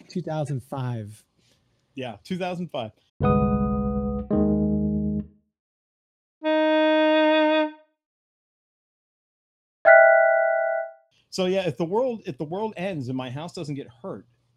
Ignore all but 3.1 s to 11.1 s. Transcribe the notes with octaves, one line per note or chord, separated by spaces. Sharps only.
G1 C2 G#3 B4 F#5 D#6
D#2 D#3 G#3
D#4
D#5 E5 G5 F6 F#6 B6